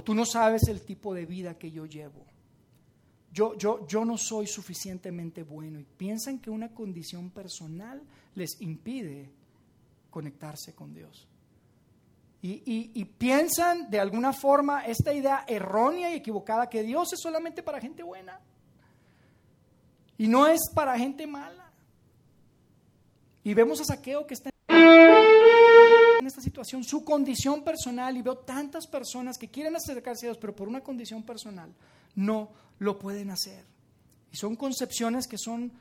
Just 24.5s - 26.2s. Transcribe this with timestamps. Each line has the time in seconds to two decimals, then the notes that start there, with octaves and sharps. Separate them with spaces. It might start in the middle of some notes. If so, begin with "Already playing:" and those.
24.71 E4
25.10 A4
25.44 A#4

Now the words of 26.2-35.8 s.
en esta situación, su condición personal, y veo tantas personas que quieren acercarse a Dios, pero por una condición personal no lo pueden hacer. Y son concepciones que son